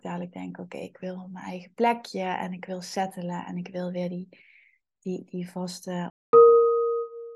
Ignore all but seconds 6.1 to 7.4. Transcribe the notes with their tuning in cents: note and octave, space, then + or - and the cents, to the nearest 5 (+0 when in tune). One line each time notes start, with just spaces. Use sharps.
A#4 +0 D#6 +10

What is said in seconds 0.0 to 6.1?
dadelijk denk, oké, ik wil mijn eigen plekje en ik wil settelen en ik wil weer die, die, die vaste